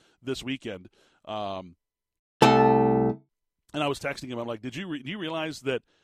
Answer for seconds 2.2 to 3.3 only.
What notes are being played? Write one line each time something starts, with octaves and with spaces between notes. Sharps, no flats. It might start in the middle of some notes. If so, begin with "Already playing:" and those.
C2 A3 A4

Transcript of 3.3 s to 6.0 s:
and I was texting him. I'm like, "Did you re- do you realize that